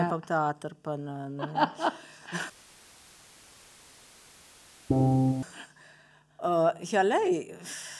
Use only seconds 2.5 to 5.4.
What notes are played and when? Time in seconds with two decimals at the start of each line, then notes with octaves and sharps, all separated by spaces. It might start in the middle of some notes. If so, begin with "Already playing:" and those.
4.90 C3